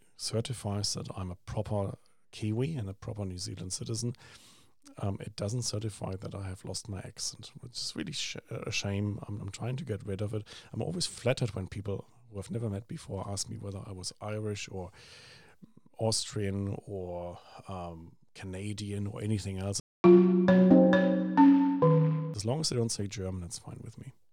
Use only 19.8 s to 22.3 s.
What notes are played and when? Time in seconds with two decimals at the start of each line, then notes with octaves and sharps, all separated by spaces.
20.04 F#3 F4
20.48 F#3 C#5
20.71 C4 D#4
20.93 C#5
21.37 C#4
21.82 D#3